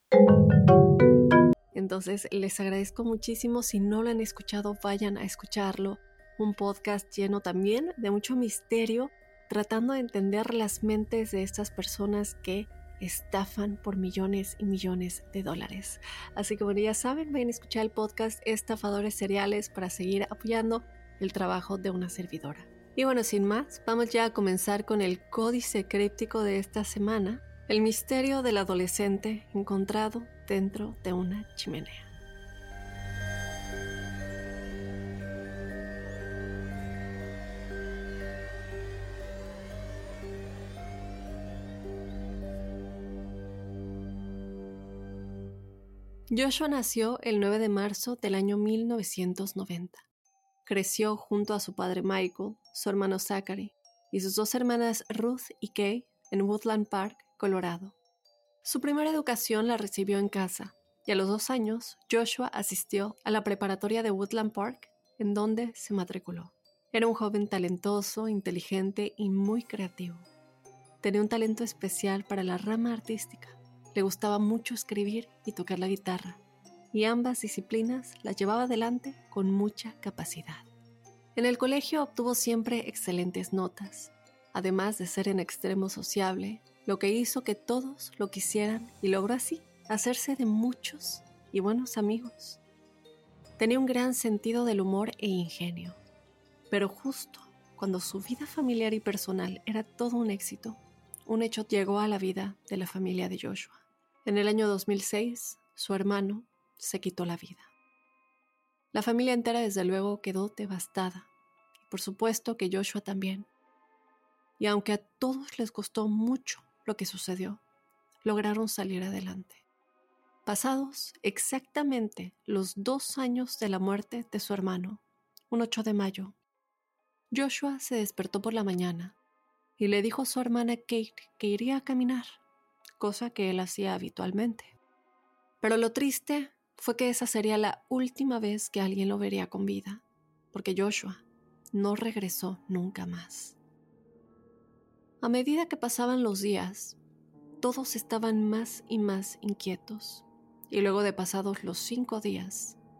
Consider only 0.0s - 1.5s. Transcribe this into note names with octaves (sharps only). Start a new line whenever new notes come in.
G3 G#3 G#4 B4 C5
F#2 A2 D#3
D3 F#3
C#3 F4 G4 C#5 F#5 C#6
B3 F#4 A4 B4
E3 B3 F4 D#5 B5 G#6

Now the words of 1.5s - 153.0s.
entonces les agradezco muchísimo. Si no lo han escuchado, vayan a escucharlo. Un podcast lleno también de mucho misterio, tratando de entender las mentes de estas personas que estafan por millones y millones de dólares. Así que bueno, ya saben, vayan a escuchar el podcast Estafadores Seriales para seguir apoyando el trabajo de una servidora. Y bueno, sin más, vamos ya a comenzar con el códice críptico de esta semana, el misterio del adolescente encontrado dentro de una chimenea. Joshua nació el 9 de marzo del año 1990. Creció junto a su padre Michael, su hermano Zachary y sus dos hermanas Ruth y Kay en Woodland Park, Colorado. Su primera educación la recibió en casa y a los dos años Joshua asistió a la preparatoria de Woodland Park, en donde se matriculó. Era un joven talentoso, inteligente y muy creativo. Tenía un talento especial para la rama artística. Le gustaba mucho escribir y tocar la guitarra, y ambas disciplinas las llevaba adelante con mucha capacidad. En el colegio obtuvo siempre excelentes notas, además de ser en extremo sociable, lo que hizo que todos lo quisieran y logró así hacerse de muchos y buenos amigos. Tenía un gran sentido del humor e ingenio, pero justo cuando su vida familiar y personal era todo un éxito, un hecho llegó a la vida de la familia de Joshua. En el año 2006, su hermano, se quitó la vida. La familia entera desde luego quedó devastada, y por supuesto que Joshua también. Y aunque a todos les costó mucho lo que sucedió, lograron salir adelante. Pasados exactamente los dos años de la muerte de su hermano, un 8 de mayo, Joshua se despertó por la mañana y le dijo a su hermana Kate que iría a caminar, cosa que él hacía habitualmente. Pero lo triste fue que esa sería la última vez que alguien lo vería con vida, porque Joshua no regresó nunca más. A medida que pasaban los días, todos estaban más y más inquietos, y luego de pasados los cinco días,